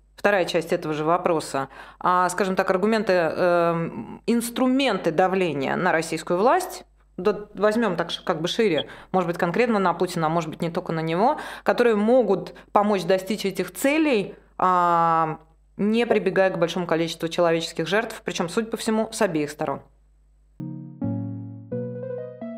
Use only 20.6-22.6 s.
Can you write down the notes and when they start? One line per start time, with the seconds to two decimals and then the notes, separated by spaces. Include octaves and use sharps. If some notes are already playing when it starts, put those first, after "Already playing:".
Already playing: C#3 F3 A#3 D#4
21.02 A2 F#3 A#3 C#4
21.71 B2 F#3 A#3 B4
21.95 B4
22.03 C5
22.10 B4
22.18 D#5
22.41 A#3 E5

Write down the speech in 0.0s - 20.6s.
Вторая часть этого же вопроса. А, скажем так, аргументы, э, инструменты давления на российскую власть, да, возьмем так как бы шире, может быть, конкретно на Путина, а может быть, не только на него, которые могут помочь достичь этих целей, а, не прибегая к большому количеству человеческих жертв, причем, судя по всему, с обеих сторон.